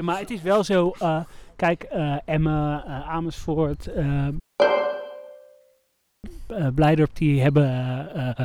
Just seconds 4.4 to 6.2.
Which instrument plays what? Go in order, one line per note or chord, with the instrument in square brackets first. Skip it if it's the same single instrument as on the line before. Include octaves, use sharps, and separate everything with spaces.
[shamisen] C5 D5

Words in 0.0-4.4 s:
Maar het is wel zo. eh, kijk, eh Emmen, eh, Amersfoort,